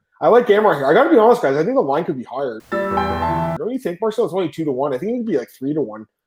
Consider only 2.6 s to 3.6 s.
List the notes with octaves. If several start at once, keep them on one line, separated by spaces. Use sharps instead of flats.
G3 E6 A6
E2
G5 C6
E2
E5 A5
E3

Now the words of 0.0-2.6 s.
I like Gamrot here. I got to be honest, guys. I think the line could be higher.